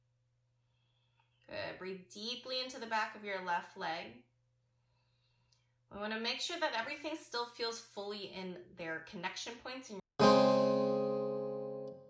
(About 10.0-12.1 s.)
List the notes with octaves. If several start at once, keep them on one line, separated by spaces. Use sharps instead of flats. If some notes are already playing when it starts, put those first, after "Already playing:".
C#3 G#3 C4